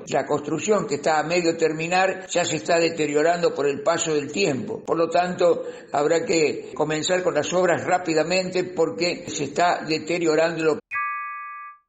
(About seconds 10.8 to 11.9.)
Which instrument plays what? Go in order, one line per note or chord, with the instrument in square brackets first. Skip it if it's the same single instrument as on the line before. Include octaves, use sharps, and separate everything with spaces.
[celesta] D6 G#6 B6 C#7 D#7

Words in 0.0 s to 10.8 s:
La construcción que está a medio terminar ya se está deteriorando por el paso del tiempo. Por lo tanto, habrá que comenzar con las obras rápidamente porque se está deteriorando lo